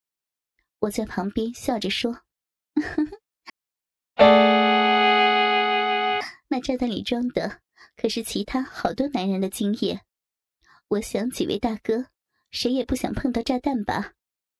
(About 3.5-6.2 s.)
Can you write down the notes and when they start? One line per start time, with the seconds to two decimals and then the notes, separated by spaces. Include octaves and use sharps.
4.20 A3 G#4 D5 F#5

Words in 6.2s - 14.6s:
那炸弹里装的可是其他好多男人的精液。”我想，几位大哥，谁也不想碰到炸弹吧？